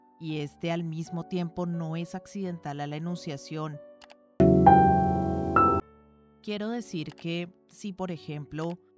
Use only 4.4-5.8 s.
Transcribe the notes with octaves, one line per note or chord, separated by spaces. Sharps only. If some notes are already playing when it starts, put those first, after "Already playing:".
Already playing: E2 C#3 F#3 E5
G5
E6